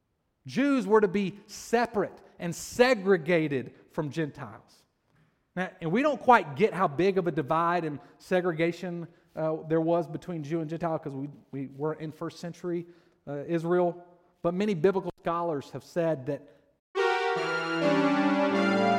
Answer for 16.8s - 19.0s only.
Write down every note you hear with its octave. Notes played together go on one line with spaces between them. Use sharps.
F#4 G4 A#4
E3 F6
G3 C#4 D4
A2 G3 F5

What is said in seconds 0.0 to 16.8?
Jews were to be separate and segregated from Gentiles. Now, and we don't quite get how big of a divide and segregation uh, there was between Jew and Gentile because we, we were in first century uh, Israel. But many biblical scholars have said that